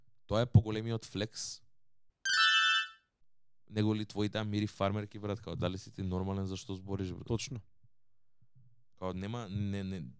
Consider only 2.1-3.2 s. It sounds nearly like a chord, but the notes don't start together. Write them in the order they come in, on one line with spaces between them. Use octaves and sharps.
G6 F#6 A6 E6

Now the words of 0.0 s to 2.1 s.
тоа е поголемиот флекс